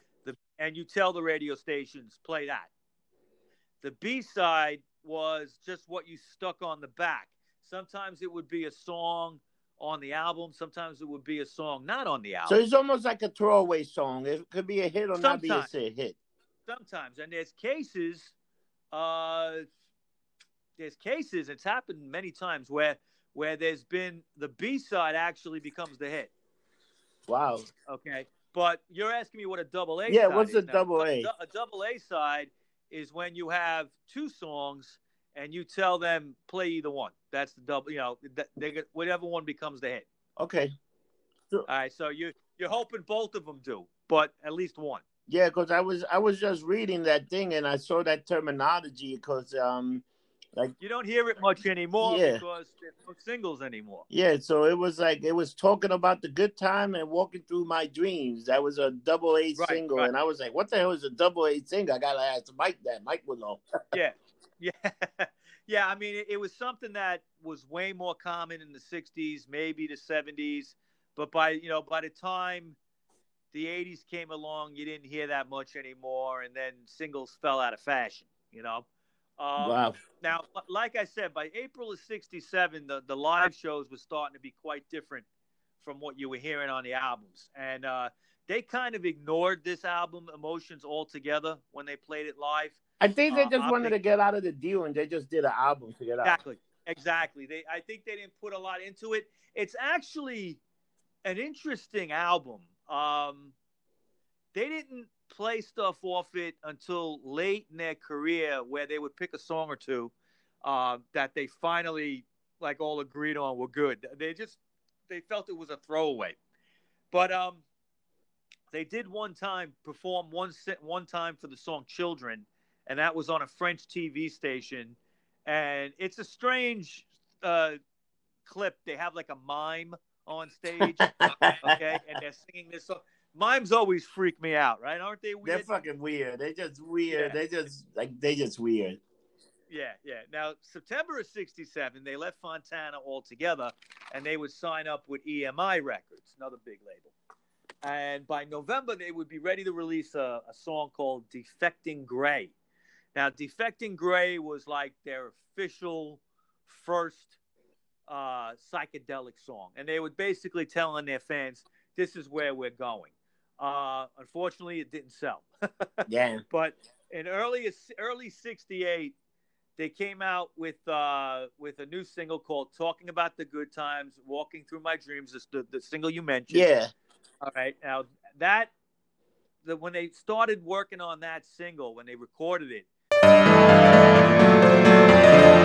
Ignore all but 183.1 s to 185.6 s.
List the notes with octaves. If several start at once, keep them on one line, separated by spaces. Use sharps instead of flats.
D5
G2 D#5
E3 A3
G2 F5
D5
E3 A3 D#5
A#2 D5
F#3 A3
A#2 C5
F#3 A3 D5
F2 D5
D#5
D3 F3
D#5